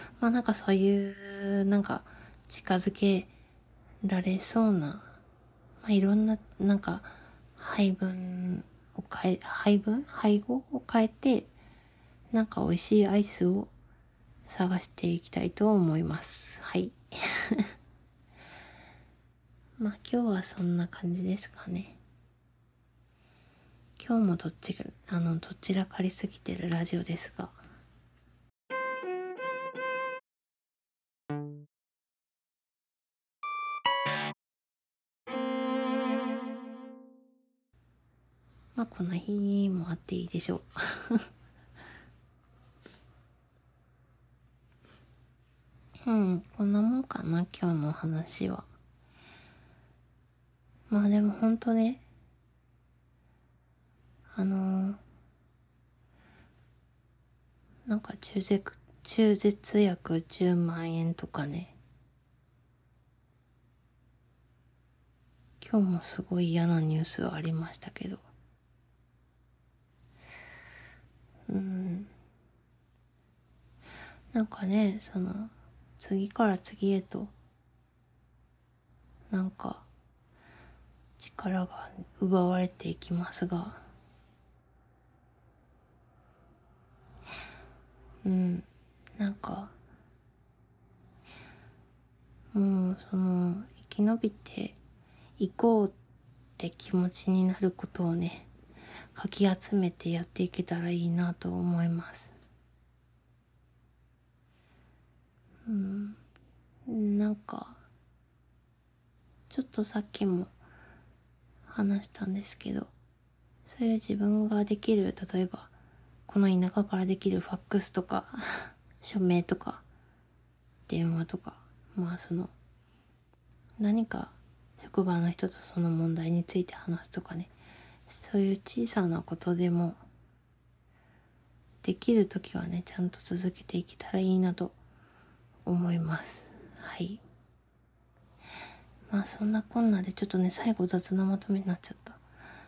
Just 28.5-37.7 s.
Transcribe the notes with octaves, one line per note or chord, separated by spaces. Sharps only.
C5
F#4
C5
C5
D3
D6
C#5 B5
D2
A#3 C4